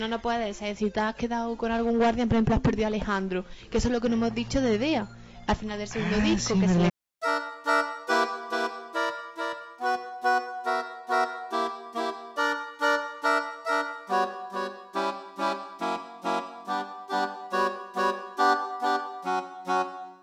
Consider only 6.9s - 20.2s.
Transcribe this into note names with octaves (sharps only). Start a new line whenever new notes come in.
D4 A#4 E5
D4 A#4 E5
A#3 E4 G4 B4
A#3 E4 G4 B4
E4 A#4 D5
E4 A#4 D5
B3 F#4 B4
B3 F#4 B4
B3 F#4 A#4 E5
B3 F#4 A#4 E5
A#3 E4 G4
A#3 E4 G4
D4 A#4 D5
D4 A#4 D5
D4 A#4 E5
D4 A#4 E5
G3 B3 F#4 C#5
G3 B3 F#4 C#5
G3 C#4 E4 G4
G3 C#4 E4 G4
F#3 A#3 C#4 E4
F#3 A#3 C#4 E4
G3 B3 D4 G4
G3 B3 D4 G4
G3 B3 F#4 C#5
G3 B3 F#4 C#5
B3 D4 G4
B3 D4 G4
F#3 C#4 F#4
F#3 C#4 F#4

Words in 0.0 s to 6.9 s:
no, no puedes. Es decir, te has quedado con algún guardián, por ejemplo, has perdido a Alejandro. Que eso es lo que no hemos dicho de Dea. Al final del segundo Ah, disco, sí, que se le